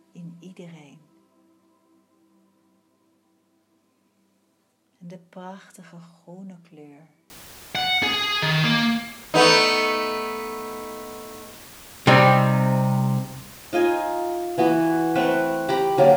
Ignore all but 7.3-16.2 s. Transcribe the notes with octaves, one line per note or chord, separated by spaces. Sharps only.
F#5
G#4
D#3
A#3
A3 B3 D#4
C3 G3 C4 D#4
D#4 F4 D#5 G#5
E3 B3 F#4
A3 C4 B4 F#5
G4 A#5 B5
D3 F#3 A#3 A#4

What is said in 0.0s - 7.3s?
in iedereen. En de prachtige groene kleur